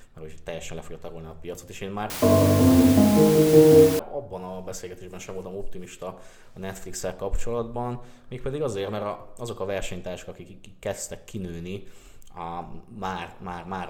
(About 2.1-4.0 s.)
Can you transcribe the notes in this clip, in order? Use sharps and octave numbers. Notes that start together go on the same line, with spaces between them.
G1
G1
F2
G1
G#3
D#3
D#3
D#3
F#2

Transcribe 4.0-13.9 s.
abban a beszélgetésben sem voltam optimista a Netflix-el kapcsolatban, mégpedig azért, mert azok a versenytársak, akik kezdtek kinőni, a, már, már, már